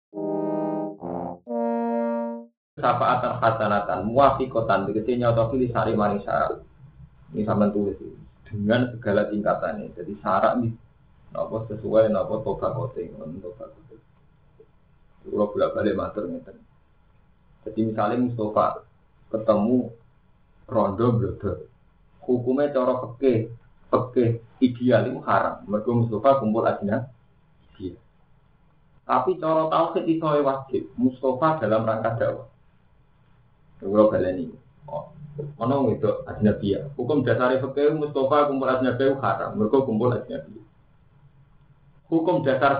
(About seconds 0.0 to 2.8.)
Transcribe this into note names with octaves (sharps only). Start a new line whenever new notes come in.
E3 G3 G#3 D#4 G4
B1 F2
A#3 D5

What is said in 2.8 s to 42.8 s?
syafaatan hasanatan muafiqatan tegese nyotoki li sari maring syarat. Ini sama tulis. Dengan segala tingkatannya. Jadi syarat ini apa sesuai apa toba kote, toba kote. Kalau bolak balik matur ngeten. Jadi misalnya Mustafa ketemu rondo blodo, hukumnya cara peke, peke ideal itu haram. Mereka Mustafa kumpul aja iya. Tapi cara tauhid itu wajib. Mustafa dalam rangka dakwah. Kalian ini, oh, mana itu ajnabiyah. Hukum dasar fikih Mustafa kumpul ajnabiyah haram. Mereka kumpul ajnabiyah. Hukum dasar